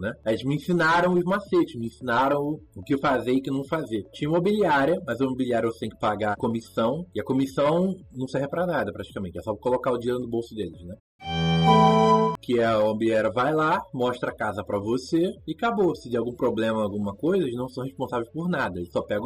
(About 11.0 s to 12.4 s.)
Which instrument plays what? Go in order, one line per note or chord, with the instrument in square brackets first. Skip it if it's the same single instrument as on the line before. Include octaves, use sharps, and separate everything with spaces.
[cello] E2 G5
[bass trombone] A3 [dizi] B5